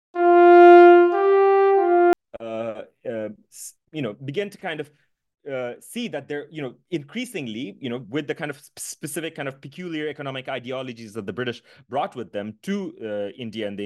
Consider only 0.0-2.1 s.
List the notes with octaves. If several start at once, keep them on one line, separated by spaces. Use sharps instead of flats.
F4
G4
F4